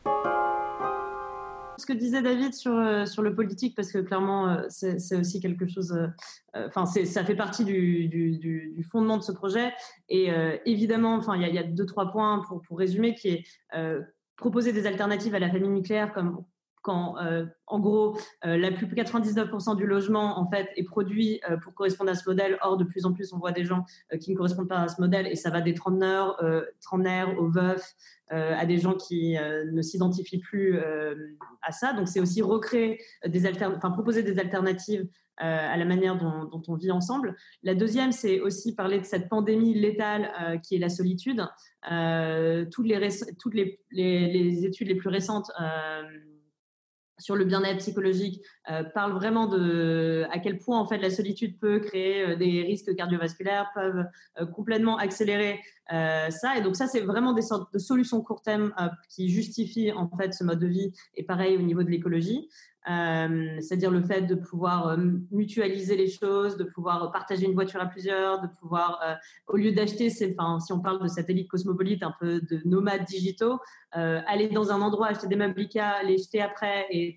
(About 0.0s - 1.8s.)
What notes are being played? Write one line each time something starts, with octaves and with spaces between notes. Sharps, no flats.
G#4 C#5 D5
F4 C5 D5
G4 C5 D#6